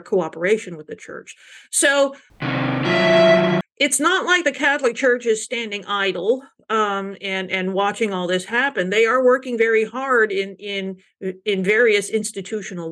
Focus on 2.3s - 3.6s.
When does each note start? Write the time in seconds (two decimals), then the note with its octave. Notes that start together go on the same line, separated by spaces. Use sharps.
2.42 C3 D#3
2.84 D#3 F#3 F4 E5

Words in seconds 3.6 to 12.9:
it's not like the Catholic Church is standing idle um, and and watching all this happen. They are working very hard in in in various institutional